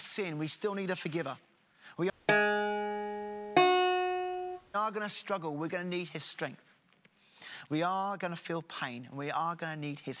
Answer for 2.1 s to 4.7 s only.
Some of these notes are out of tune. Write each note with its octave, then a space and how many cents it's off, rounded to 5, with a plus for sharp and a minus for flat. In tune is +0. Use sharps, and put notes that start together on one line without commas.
G#3 +0
F#4 -25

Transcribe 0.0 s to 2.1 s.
sin. We still need a forgiver. We